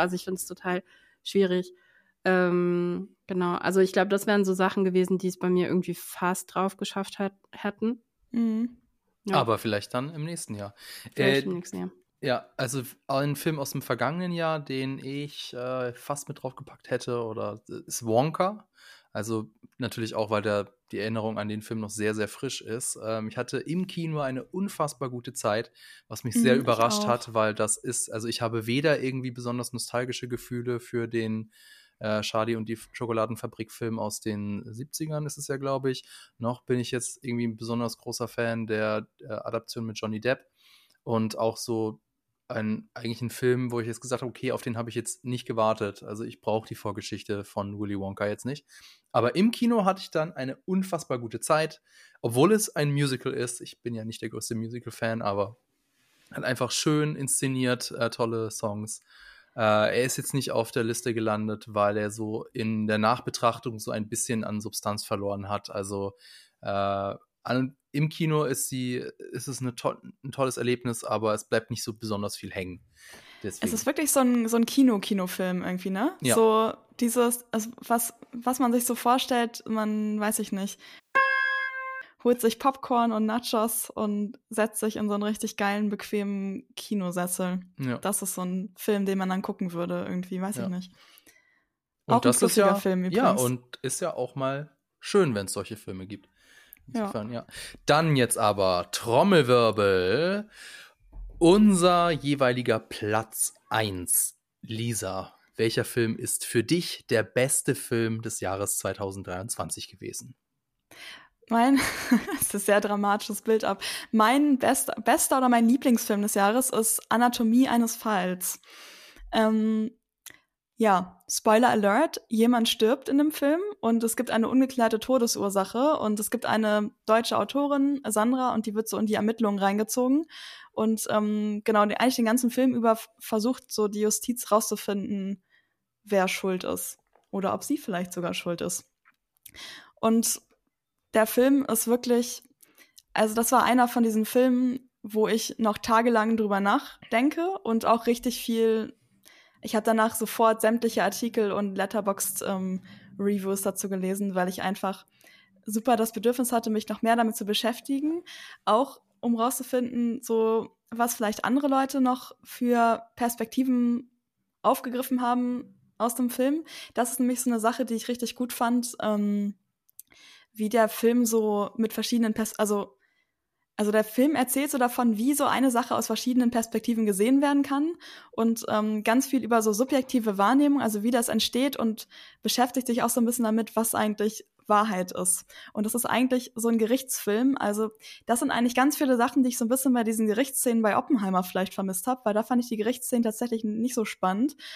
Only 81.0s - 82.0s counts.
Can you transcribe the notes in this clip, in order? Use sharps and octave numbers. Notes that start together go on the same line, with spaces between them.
C5 G#6